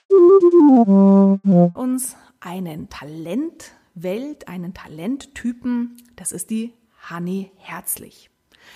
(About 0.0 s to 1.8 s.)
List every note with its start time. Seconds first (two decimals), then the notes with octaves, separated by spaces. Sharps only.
0.11 G4
0.18 F4
0.29 G4
0.41 F4
0.52 F4
0.60 D4
0.69 C4
0.77 A#3
0.86 G3
1.45 G3
1.52 F3